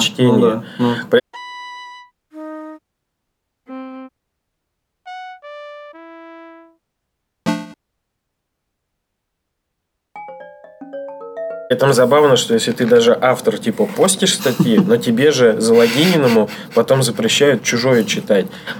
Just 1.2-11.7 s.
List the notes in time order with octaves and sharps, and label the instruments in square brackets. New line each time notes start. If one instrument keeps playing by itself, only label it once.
[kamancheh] B5
[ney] D#4
[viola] C4
[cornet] F#5
D5
E4
[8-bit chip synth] F3 A3 D4
[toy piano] G#5
C5
D5
D#5
C#4
C#5
A5
A#4
E5
B4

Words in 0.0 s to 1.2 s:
чтение. ну да, ну. При